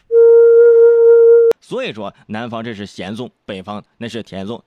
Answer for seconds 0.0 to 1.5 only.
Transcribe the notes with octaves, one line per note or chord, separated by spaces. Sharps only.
A#4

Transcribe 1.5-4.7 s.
所以说，南方这是咸粽，北方那是甜粽。